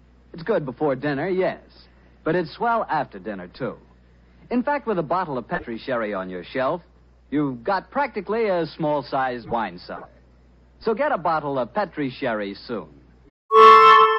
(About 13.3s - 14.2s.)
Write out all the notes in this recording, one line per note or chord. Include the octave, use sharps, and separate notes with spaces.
A4 C6 C#6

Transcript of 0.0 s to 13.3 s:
It's good before dinner, yes, but it's swell after dinner, too. In fact, with a bottle of Petri Sherry on your shelf, you've got practically a small sized wine cellar. So get a bottle of Petri Sherry soon.